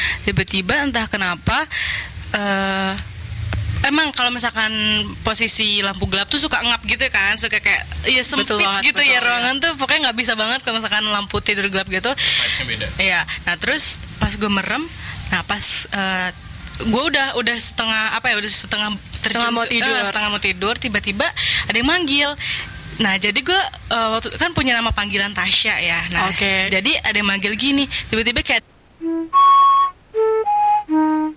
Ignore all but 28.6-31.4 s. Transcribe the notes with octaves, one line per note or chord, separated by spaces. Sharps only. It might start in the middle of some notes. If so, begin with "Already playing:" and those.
E4
C#6
A4
G#5
D#4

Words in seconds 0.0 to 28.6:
Tiba-tiba entah kenapa eh emang kalau misalkan posisi lampu gelap tuh suka ngap gitu kan, suka kayak ya sempit Betul banget, gitu betul, ya ya. ruangan tuh pokoknya nggak bisa banget kalau misalkan lampu tidur gelap gitu. Beda. Iya. Nah terus pas gue merem, nah pas eh, gue udah udah setengah apa ya udah setengah Setengah mau tidur. eh, setengah mau tidur tiba-tiba ada yang manggil. Nah jadi gue eh, waktu kan punya nama panggilan Tasya ya. Nah Oke. jadi ada yang manggil gini, tiba-tiba kayak